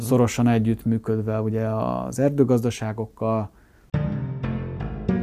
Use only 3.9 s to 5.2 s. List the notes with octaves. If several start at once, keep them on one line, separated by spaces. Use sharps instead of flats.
D3 F3 G#3
C3
F1 A3
G#1
F#3 A#3 B3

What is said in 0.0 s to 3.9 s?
szorosan együttműködve ugye az erdőgazdaságokkal,